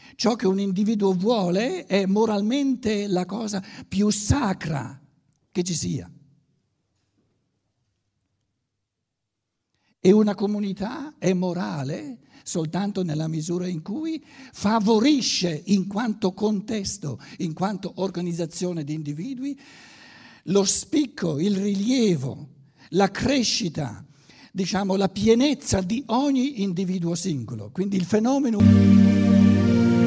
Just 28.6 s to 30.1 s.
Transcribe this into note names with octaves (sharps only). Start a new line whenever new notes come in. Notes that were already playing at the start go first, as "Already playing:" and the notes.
Already playing: G2 G3 A#3 D5
A#2 F3 A#3 A#4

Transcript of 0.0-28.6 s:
Ciò che un individuo vuole è moralmente la cosa più sacra che ci sia. E una comunità è morale soltanto nella misura in cui favorisce in quanto contesto, in quanto organizzazione di individui, lo spicco, il rilievo, la crescita, diciamo, la pienezza di ogni individuo singolo. Quindi il fenomeno